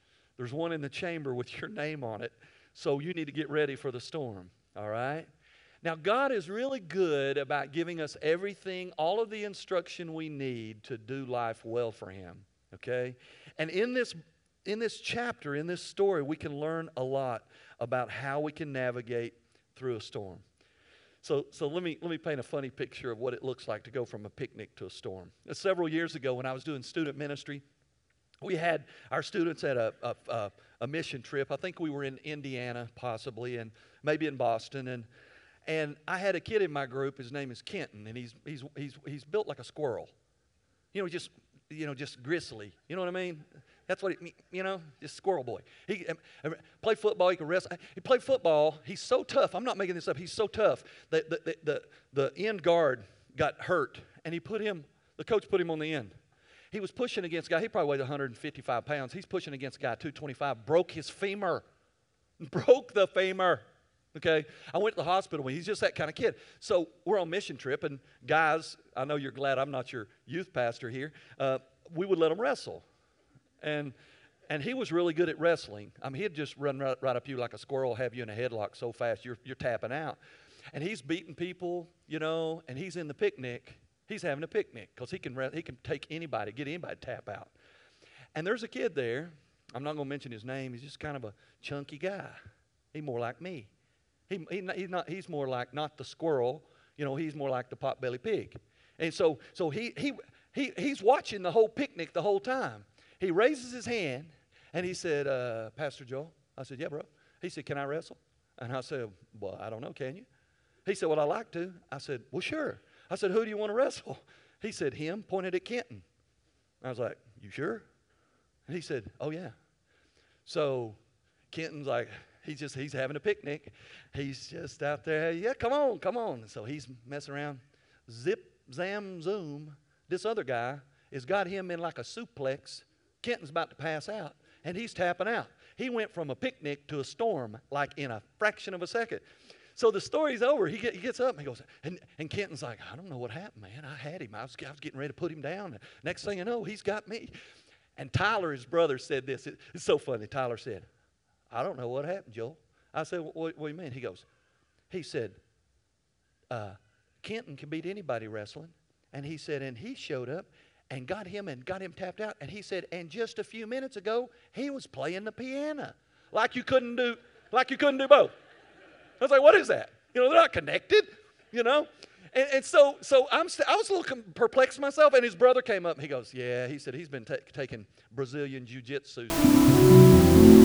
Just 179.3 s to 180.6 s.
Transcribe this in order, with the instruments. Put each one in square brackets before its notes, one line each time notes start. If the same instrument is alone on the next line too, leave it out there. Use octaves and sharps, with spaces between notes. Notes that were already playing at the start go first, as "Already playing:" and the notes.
Already playing: [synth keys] E4
D4
[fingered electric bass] C4
[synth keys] E4
[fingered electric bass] C3
[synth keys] F#4
[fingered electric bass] F#3 [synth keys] E4
[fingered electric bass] E2 [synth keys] C4
[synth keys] A3 [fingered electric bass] C4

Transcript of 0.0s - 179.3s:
there's one in the chamber with your name on it. So you need to get ready for the storm, all right? Now, God is really good about giving us everything, all of the instruction we need to do life well for Him, okay? And in this, in this chapter, in this story, we can learn a lot about how we can navigate through a storm. So, so let, me, let me paint a funny picture of what it looks like to go from a picnic to a storm. Several years ago, when I was doing student ministry, we had our students at a, a, a, mission trip. I think we were in Indiana, possibly, and maybe in Boston. And, and I had a kid in my group. His name is Kenton, and he's, he's, he's, he's built like a squirrel. You know, just, you know, just gristly. You know what I mean? That's what, it, you know, just squirrel boy. He um, um, play football. He can wrestle. He played football. He's so tough. I'm not making this up. He's so tough that the, the, the, the end guard got hurt, and he put him, the coach put him on the end. He was pushing against a guy, he probably weighed 155 pounds. He's pushing against a guy 225, broke his femur. Broke the femur. Okay, I went to the hospital. when He's just that kind of kid. So we're on mission trip, and guys, I know you're glad I'm not your youth pastor here. Uh, we would let him wrestle. And, and he was really good at wrestling. I mean, he'd just run right, right up you like a squirrel, have you in a headlock so fast you're, you're tapping out. And he's beating people, you know, and he's in the picnic. He's having a picnic because he can, he can take anybody, get anybody to tap out. And there's a kid there. I'm not going to mention his name. He's just kind of a chunky guy. He's more like me. He, he, he's, not, he's more like not the squirrel, you know, he's more like the potbelly pig. And so, so he, he, he, he's watching the whole picnic the whole time. He raises his hand and he said, uh, Pastor Joel. I said, Yeah, bro. He said, Can I wrestle? And I said, Well, I don't know, can you? He said, Well, I like to. I said, Well, sure. I said, Who do you want to wrestle? He said, Him, pointed at Kenton. I was like, You sure? And he said, Oh, yeah. So Kenton's like, he's just he's having a picnic. He's just out there, yeah, come on, come on. So he's messing around. Zip, zam, zoom. This other guy has got him in like a suplex Kenton's about to pass out, and he's tapping out. He went from a picnic to a storm like in a fraction of a second. So the story's over. He, he gets up and he goes, and, and Kenton's like, I don't know what happened, man. I had him. I was, I was getting ready to put him down. Next thing you know, he's got me. And Tyler, his brother, said this. It, it's so funny. Tyler said, I don't know what happened, Joel. I said, What, what do you mean? He goes, He said, uh, Kenton can beat anybody wrestling. And he said, and he showed up and got him and got him tapped out. And he said, and just a few minutes ago, he was playing the piano. Like you couldn't do, like you couldn't do both. I was like, what is that? You know, they're not connected, you know? And, and so, so I'm st- I was a little perplexed myself, and his brother came up and he goes, Yeah, he said he's been t- taking Brazilian jiu jitsu